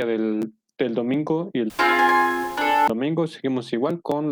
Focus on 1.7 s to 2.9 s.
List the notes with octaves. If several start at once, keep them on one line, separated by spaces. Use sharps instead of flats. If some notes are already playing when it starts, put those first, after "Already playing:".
C4 F4 G#4 F5
G#5
G#5
G#5
D4 A4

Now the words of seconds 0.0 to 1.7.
del, del domingo y el